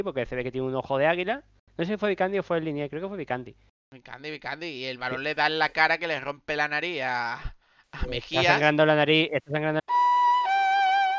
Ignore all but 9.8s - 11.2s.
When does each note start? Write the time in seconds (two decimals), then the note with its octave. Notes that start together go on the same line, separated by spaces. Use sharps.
9.90 B5
10.48 G5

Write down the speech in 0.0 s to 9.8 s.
porque se ve que tiene un ojo de águila. No sé si fue Vicandi o fue el línea, creo que fue Vicandi. Vicandi, Vicandi, y el balón le da en la cara que le rompe la nariz a, a Está Mejía. sangrando la nariz, está sangrando